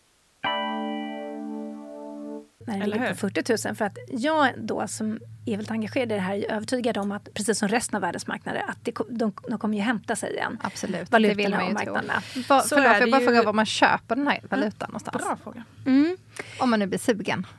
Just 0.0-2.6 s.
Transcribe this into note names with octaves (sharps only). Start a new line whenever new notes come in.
A3 D4 G5 B5